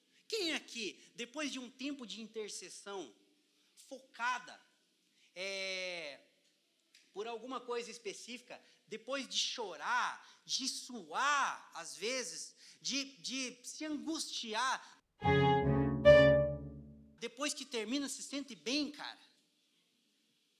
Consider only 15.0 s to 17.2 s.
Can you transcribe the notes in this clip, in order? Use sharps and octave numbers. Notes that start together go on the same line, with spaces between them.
F2 C#3 G#4
D2 C#3
D2 C#3 D5